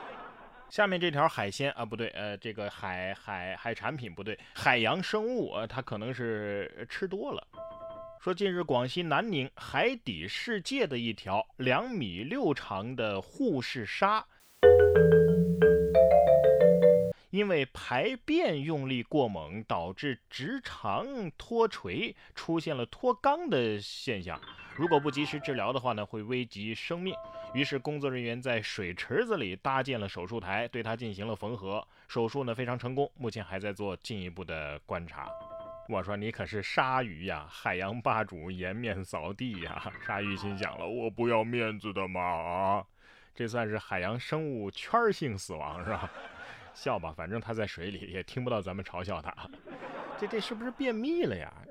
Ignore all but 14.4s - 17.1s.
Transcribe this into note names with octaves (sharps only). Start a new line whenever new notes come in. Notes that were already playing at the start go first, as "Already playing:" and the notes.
F2 G#4 B4
G#4
E3 A4
A4
F3
D2 A4
D2 C5 E5
D5 F5
D3 C5 E5
A4 C5
F3 B4 D5
B4 D5
A2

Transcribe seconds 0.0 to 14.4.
下面这条海鲜啊，不对，呃，这个海海海产品不对，海洋生物啊，它可能是吃多了。说近日广西南宁海底世界的一条两米六长的护士鲨。